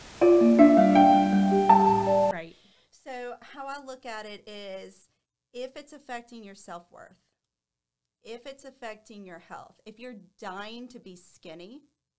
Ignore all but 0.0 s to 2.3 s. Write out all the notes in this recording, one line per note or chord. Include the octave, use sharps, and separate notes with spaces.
F4 D5
A#3
D4 E5
G3 F5
D4 G5
G3
G3
G4
G3 A5
A2
D5